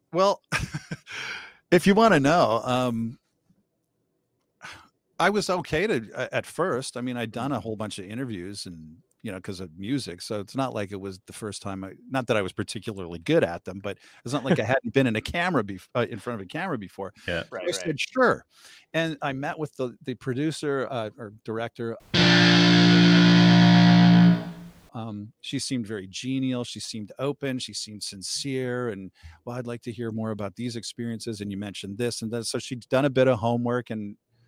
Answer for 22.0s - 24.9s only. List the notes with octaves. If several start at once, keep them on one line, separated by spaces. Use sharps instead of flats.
F3 D4